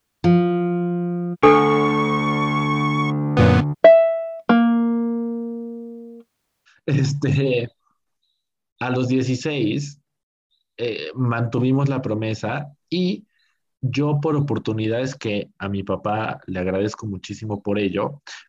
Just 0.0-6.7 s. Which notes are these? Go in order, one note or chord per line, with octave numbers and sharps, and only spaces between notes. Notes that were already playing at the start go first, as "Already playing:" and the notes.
F3
D2 D4 A4 C#6
F#2 A#2 B3
E5
A#3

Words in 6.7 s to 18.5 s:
Este, a los 16 eh, mantuvimos la promesa y yo por oportunidades que a mi papá le agradezco muchísimo por ello,